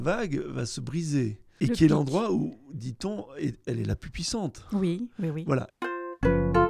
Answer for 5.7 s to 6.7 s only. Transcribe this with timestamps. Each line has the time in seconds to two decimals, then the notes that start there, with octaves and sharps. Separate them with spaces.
5.82 F4 C5
6.23 F#1 F3 C#4 B4
6.54 F4 A4